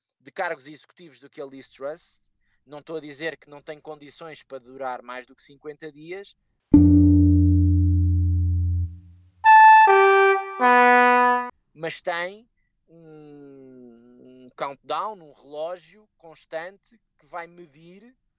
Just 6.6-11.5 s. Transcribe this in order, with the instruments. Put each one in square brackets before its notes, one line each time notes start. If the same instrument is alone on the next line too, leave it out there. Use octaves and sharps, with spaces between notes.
[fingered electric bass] F2 D4
[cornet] A5
G4
B3